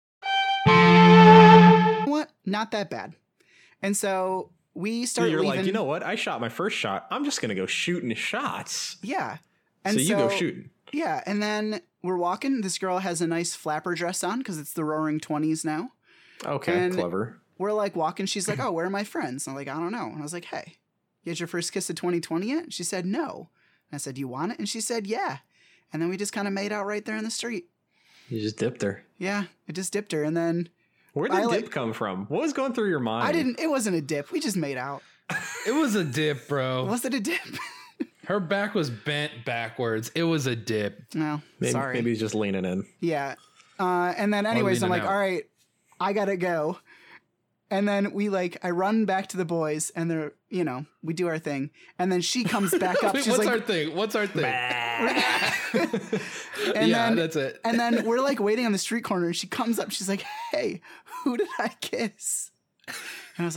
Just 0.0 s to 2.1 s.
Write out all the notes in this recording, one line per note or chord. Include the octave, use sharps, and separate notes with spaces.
G5
F3 A4 C6